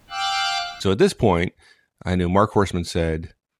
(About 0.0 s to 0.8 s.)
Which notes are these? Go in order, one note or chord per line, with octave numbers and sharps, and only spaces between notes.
F5 G5 D6 E6 F#6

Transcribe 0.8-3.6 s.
So at this point, I know Mark Horstman said,